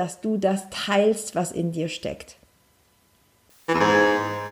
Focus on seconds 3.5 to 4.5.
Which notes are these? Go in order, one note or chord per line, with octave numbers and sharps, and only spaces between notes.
E3
E2
G#2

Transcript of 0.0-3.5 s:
dass du das teilst, was in dir steckt.